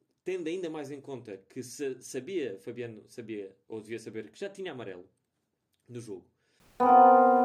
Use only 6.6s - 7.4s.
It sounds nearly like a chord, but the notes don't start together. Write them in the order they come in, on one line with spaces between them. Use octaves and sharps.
B3 C4 A#4 F4